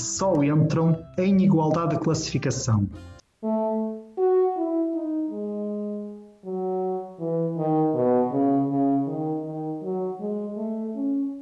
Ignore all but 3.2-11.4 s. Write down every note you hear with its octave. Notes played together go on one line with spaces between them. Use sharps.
A3
F#4
E4
D#4
G#3
F#3
E3
D#3
B2
C#3
C#3
D#3
D#3
F#3
G#3
A3
C#4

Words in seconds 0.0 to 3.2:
só entram em igualdade de classificação.